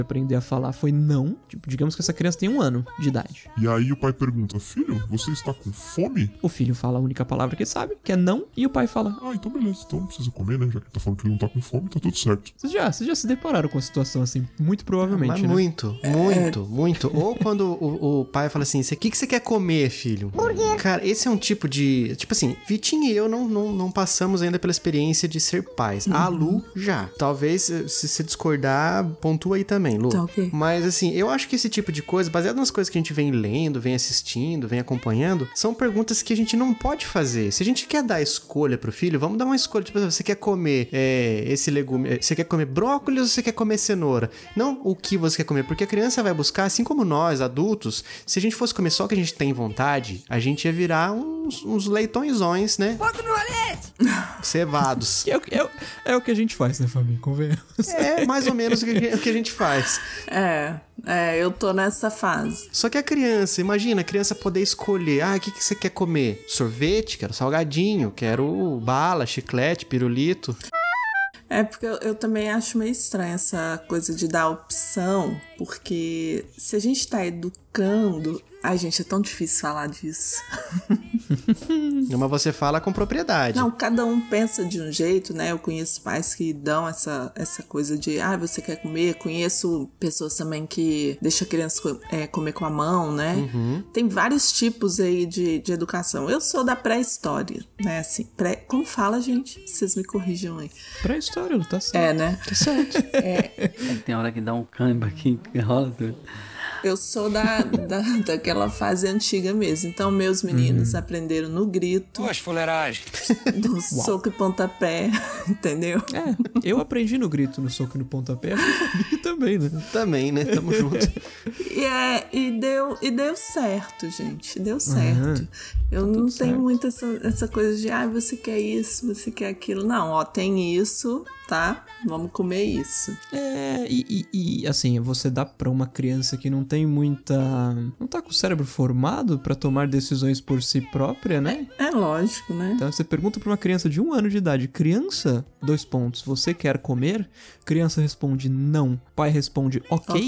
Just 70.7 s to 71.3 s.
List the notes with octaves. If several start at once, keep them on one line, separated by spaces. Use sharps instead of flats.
E5
F5
B5
A5
G5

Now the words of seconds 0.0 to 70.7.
aprender a falar foi não. Tipo, digamos que essa criança tem um ano de idade. E aí o pai pergunta: Filho, você está com fome? O filho fala a única palavra que sabe, que é não, e o pai fala. Ah, então beleza, então não precisa comer, né? Já que ele tá falando que ele não tá com fome, tá tudo certo. Vocês já, vocês já se depararam com a situação assim? Muito provavelmente, Mas né? muito, muito, muito. Ou quando o, o pai fala assim: o que, que você quer comer, filho? Cara, esse é um tipo de. Tipo assim, Vitinho e eu não, não, não passamos ainda pela experiência de ser pais. A Lu já. Talvez, eh, se você discordar, pontua aí também, Lu. Tá ok. Mas assim, eu acho que esse tipo de coisa, baseado nas coisas que a gente vem lendo, vem assistindo, vem acompanhando, são perguntas que a gente não pode fazer. Se a gente quer dar escolha pro filho, vamos dar uma escolha. Tipo, você quer comer é, esse legume, eh, você quer comer brócolis ou você quer comer cenoura? Não o que você quer comer, porque a criança vai buscar, assim como nós, adultos, se a gente fosse comer só o que a gente tem vontade, a gente ia virar uns, uns leitõezões, né? Cevados. Que é, o que- é, o- é o que a gente faz, né, Fabinho? Convenhamos. É mais ou menos o que, o que a gente faz. É, é, eu tô nessa fase. Só que a criança, imagina a criança poder escolher: ah, o que, que você quer comer? Sorvete? Quero salgadinho, quero bala, chiclete, pirulito.